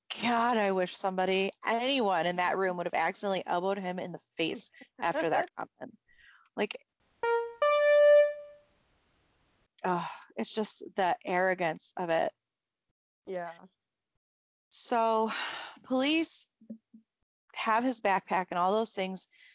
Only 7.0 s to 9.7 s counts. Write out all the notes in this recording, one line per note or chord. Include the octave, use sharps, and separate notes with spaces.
A#4
D5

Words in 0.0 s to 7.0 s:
God, I wish somebody, anyone in that room would have accidentally elbowed him in the face after that comment. Like,